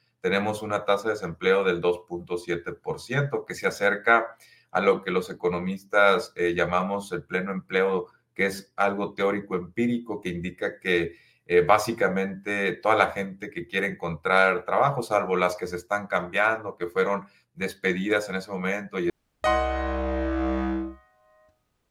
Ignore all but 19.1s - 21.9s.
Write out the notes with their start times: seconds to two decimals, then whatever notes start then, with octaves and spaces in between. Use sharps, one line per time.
19.44 C2 D#5 F#5 C6